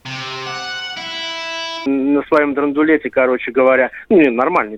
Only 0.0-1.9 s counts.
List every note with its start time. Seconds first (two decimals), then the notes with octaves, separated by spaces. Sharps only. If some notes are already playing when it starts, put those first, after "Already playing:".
0.06 C3
0.47 F#5
0.97 E4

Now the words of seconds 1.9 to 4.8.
на своем драндулете, короче говоря, ну, не, нормальный